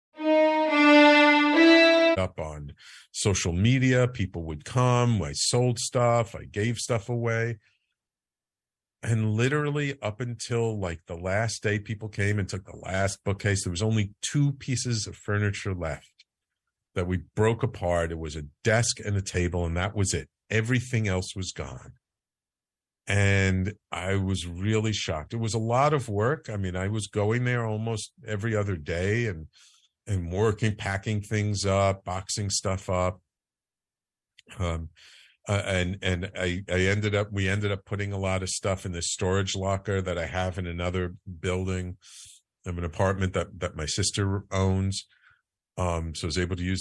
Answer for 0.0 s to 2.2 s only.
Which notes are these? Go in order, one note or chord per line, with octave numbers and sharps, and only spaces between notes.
D#4
D4
E4